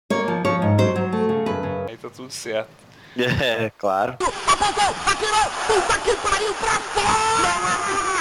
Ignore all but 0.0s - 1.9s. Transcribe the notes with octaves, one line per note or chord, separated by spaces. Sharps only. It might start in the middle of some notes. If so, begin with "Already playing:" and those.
A#3 C#5
F3
F3 C#5
G#2
F#3 C5
F#3
A3
C#3
F#2 B4
C#3